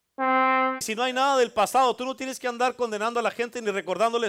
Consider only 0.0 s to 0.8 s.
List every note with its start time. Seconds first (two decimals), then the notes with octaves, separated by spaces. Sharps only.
0.19 C4